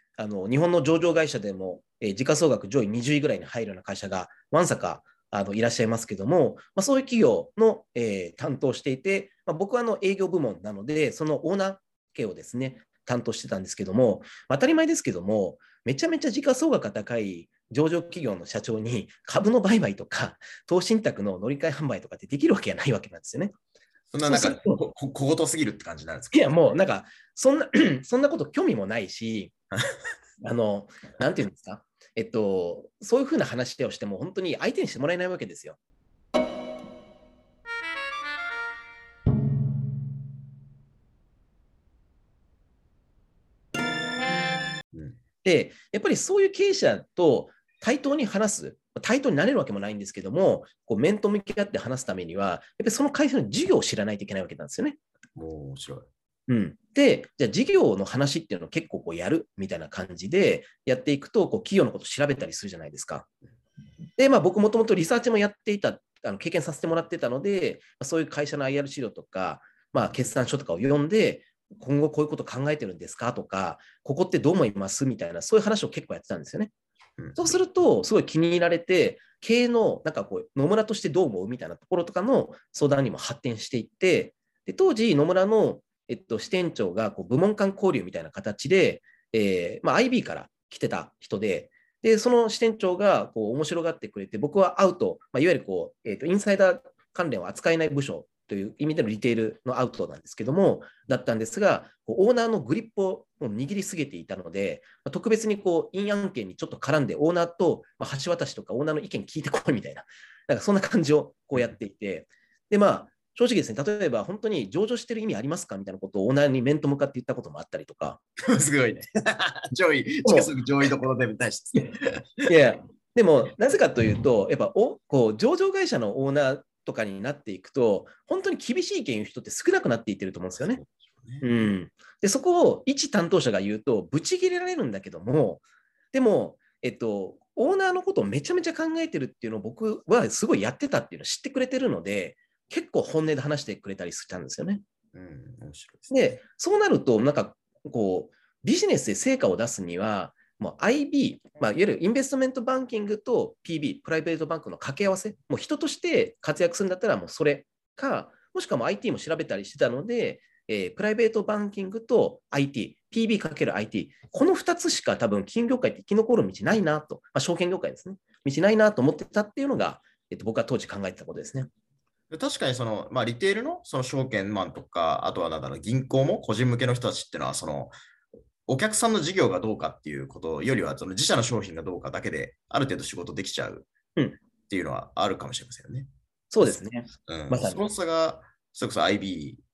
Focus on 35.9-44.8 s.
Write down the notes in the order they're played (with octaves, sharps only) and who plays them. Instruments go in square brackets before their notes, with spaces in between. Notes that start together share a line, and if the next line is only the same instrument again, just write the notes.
[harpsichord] B3 D#4 F#4 C#5 D#5 F#5
[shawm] A#4
E4
C#5
D6
D4
F5
A#4
[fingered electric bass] A#2 C#3 G#3 A3
[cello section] E3 B3 D#4 [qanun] A#4 F5 [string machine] A6
[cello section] D#3 F3 [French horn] C4